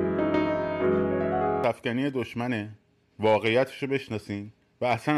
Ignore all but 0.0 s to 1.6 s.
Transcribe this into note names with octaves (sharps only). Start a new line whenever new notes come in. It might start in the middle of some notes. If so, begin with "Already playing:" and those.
Already playing: F#2 E3 G#3 E4
D#4
D#4
F#2 E3 G#3
C#5
E5
F#5
G#4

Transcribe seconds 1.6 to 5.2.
افغانی دشمنه. واقعیتش رو بشناسین. و اصلا